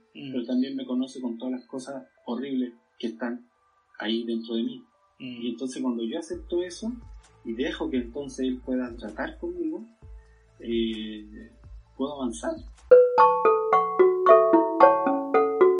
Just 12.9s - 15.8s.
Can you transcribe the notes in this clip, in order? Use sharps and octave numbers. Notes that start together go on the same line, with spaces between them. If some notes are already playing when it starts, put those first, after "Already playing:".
B4
A5 C#6
A4
F#5 C#6
F#4
A4 E5 C#6
E4
C#5 F#5 A5 C#6
C#4
A4 F#5
F#4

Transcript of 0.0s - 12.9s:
mm. pero también me conoce con todas las cosas horribles que están ahí dentro de mí. Mm. Y entonces cuando yo acepto eso y dejo que entonces él pueda tratar conmigo, eh, puedo avanzar.